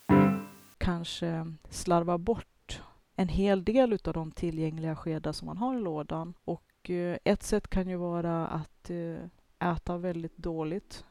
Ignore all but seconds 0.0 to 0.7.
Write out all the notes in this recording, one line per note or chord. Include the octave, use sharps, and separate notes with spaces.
G2 D3 G3 C4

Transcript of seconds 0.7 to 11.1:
kanske slarva bort en hel del av de tillgängliga skedar som man har i lådan. Och eh, ett sätt kan ju vara att eh, äta väldigt dåligt.